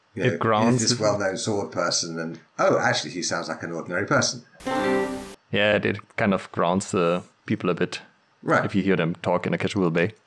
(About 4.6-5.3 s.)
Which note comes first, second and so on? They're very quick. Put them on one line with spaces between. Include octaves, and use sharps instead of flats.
C4 A4 D4 G3 G4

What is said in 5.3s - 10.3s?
Yeah, it, it kind of grounds the people a bit. Right. If you hear them talk in a casual way.